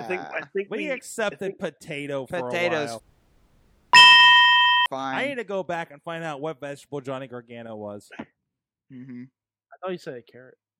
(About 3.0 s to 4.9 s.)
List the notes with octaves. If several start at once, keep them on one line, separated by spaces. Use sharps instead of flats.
B5 A#6 E7 G7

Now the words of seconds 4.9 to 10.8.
fine. I need to go back and find out what vegetable Johnny Gargano was. hmm I thought you said a carrot.